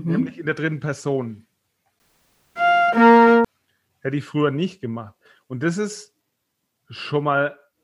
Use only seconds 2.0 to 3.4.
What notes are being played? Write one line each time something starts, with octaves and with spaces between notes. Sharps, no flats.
F5
A#3 A#4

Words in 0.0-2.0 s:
nämlich in der dritten Person.